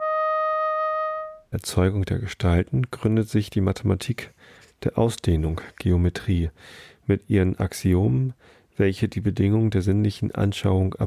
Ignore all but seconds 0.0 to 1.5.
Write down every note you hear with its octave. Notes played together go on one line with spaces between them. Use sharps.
D#5